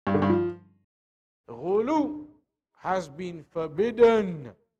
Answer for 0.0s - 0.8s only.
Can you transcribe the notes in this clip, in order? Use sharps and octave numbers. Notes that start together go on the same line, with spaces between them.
G2
D3
G2
F3